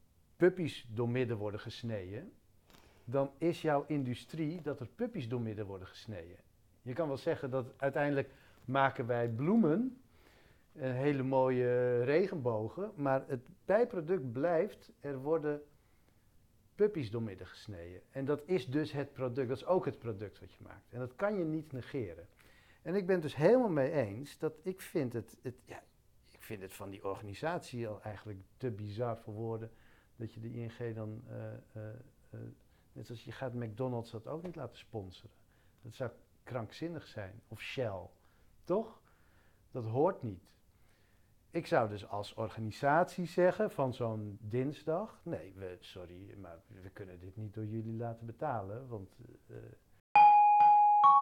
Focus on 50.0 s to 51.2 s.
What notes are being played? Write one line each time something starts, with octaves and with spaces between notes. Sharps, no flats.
G#5
G#5
C#6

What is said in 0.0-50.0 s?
puppies doormidden worden gesneden, dan is jouw industrie dat er puppies doormidden worden gesneden. Je kan wel zeggen dat uiteindelijk maken wij bloemen, een hele mooie regenbogen, maar het bijproduct blijft, er worden puppies doormidden gesneden. En dat is dus het product, dat is ook het product wat je maakt. En dat kan je niet negeren. En ik ben het dus helemaal mee eens dat ik vind het, het ja, ik vind het van die organisatie al eigenlijk te bizar voor woorden, dat je de ING dan, uh, uh, uh, net zoals je gaat McDonald's dat ook niet laten sponsoren. Dat zou krankzinnig zijn. Of Shell, toch? Dat hoort niet. Ik zou dus als organisatie zeggen van zo'n dinsdag: nee, we, sorry, maar we kunnen dit niet door jullie laten betalen, want uh,